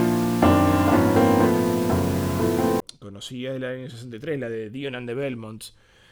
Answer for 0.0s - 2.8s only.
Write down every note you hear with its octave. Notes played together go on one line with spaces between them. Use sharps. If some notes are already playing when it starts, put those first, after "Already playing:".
Already playing: A#2 F3 D4 E4
F#2 D#3 C4 D4
D4
G#2 F3 B3 C#4
B3
A#3 C4
A#2 F3 A3 B3
F#2 C#3 F3
A2 F3 A3 B3
C4
A3 B3